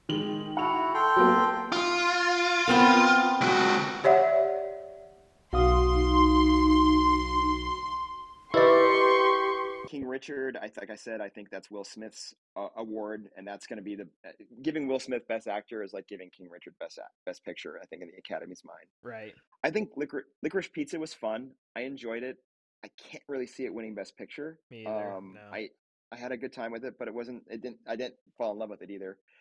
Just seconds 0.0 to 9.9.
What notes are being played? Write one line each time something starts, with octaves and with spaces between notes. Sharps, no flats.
D#3 G#3 F#7
E4 F#4 F#5 F7
A4 G5 C6
F#3 A#3 B3
F4
B3 C4 A#4
C#2 F#4
G4 C#5 D5 E5 F#5
B1 F#4 F5 C6 D#6
D#4
E4 G4 A#4 B4 D5 D#5 C6 C#6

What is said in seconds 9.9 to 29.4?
King Richard, I like I said, I think that's Will Smith's uh, award, and that's going to be the uh, giving Will Smith Best Actor is like giving King Richard Best Best Picture. I think in the Academy's mind. Right. I think Licor- Licorice Pizza was fun. I enjoyed it. I can't really see it winning Best Picture. Me either. Um, no. I I had a good time with it, but it wasn't. It didn't. I didn't fall in love with it either.